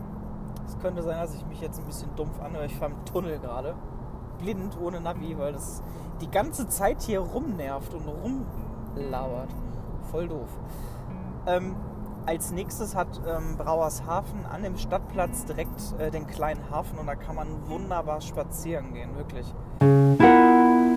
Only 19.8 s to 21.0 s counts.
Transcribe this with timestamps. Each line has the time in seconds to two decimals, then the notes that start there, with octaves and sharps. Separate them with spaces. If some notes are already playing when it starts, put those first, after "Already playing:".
19.81 C#3
20.19 B3 E4 F4 A4 A#4 F#5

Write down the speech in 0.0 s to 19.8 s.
es könnte sein, dass ich mich jetzt ein bisschen dumpf anhöre. Ich fahre im Tunnel gerade blind ohne Navi, weil das die ganze Zeit hier rumnervt und rumlauert. Voll doof. Ähm, als nächstes hat ähm, Brauershafen an dem Stadtplatz direkt äh, den kleinen Hafen und da kann man wunderbar spazieren gehen, wirklich.